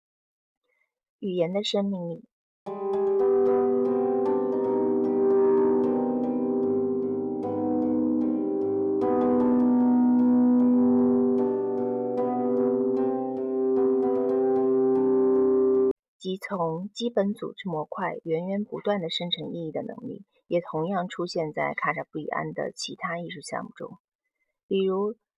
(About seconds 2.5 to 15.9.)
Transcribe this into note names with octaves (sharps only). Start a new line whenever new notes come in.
G3 G#3
G#3
G3
B3
B2 B3
B2 C4
G3 D4
D#4
B2
G3 G4
D#4
B2
D4
D#3 C4
G3
G#2
G#2
G#2 B3
G#2
G3 C4
G#2
B2 B3
G#3
B2 D4
D#4
B2
B2
G3
B2
B2 D4
B2
C3 B3
C3
C3 C4
C3
C3 B3
B3
C3
C4
C3 C4
G3 D4
G2
G3